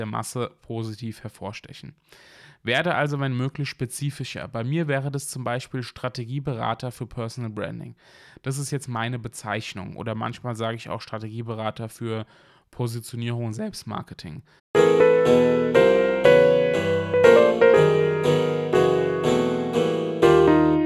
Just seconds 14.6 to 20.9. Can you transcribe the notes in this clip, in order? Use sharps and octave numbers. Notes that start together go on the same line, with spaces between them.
A2 E3 A3 C4 G#4 A#4
A4 B4
E2 B2 G#3 B3
C2 C3 F3 A#4 C5
E2 C#3 F#3 B4 C#5
G2 E3 G3
B4
A#1 A#2 F3 A3 C#4 A#4 C5
C5 D5
A#4 C5
F#2 D#3 G3 G#4 A#4
G#2 D#3 F#3 B3
F#2 C#3 E3 G#3 F#4 G#4
E2 B2 F#3 A3 C4
A2 E3 G3 A#3
D#2 D#3 G3 A#3 D4 F4 G4
D#4 F4